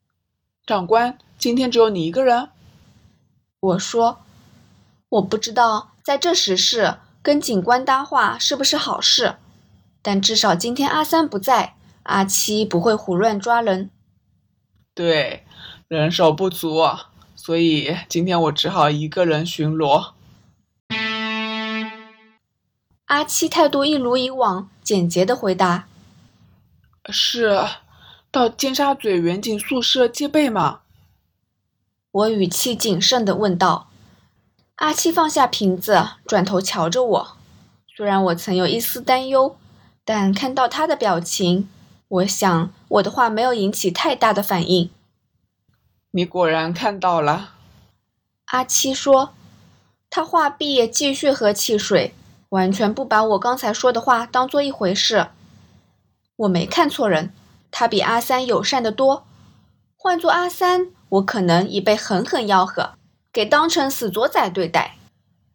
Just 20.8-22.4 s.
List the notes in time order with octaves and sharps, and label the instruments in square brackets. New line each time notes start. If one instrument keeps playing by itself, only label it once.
[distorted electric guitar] A3 A4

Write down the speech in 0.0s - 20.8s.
长官，今天只有你一个人。我说，我不知道在这时事跟警官搭话是不是好事，但至少今天阿三不在，阿七不会胡乱抓人。对，人手不足，所以今天我只好一个人巡逻。